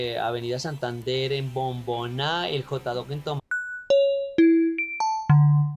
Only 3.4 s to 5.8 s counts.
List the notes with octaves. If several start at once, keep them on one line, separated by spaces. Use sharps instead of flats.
F#6
C#5
E4
D7
A5
D3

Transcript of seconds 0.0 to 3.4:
Avenida Santander, en Bombona, el J-Dog en,